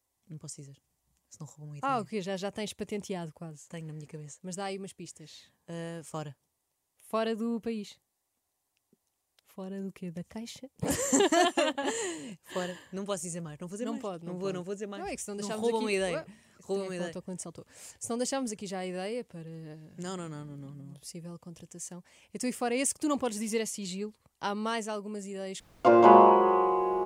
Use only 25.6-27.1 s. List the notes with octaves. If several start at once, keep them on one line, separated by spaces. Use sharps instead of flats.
A#2 F4 C5 F5
F#3 G#3 B5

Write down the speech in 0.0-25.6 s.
Não posso dizer. Se não roubam ideia. Ah, ok, já, já tens patenteado quase. Tenho na minha cabeça. Mas dá aí umas pistas. Ah, fora. Fora do país. Fora do quê? Da caixa? Fora. Não posso dizer mais. Não vou dizer Não mais. pode, Não, não vou, pode. não vou dizer mais. Não é que se não Não deixarmos roubam aqui... uma ideia. Ué, Roubam uma ideia. quando saltou. Se não deixarmos aqui já a ideia para Não, não, não, não, não, não. possível contratação. Então, e fora esse que tu não podes dizer é sigilo, há mais algumas ideias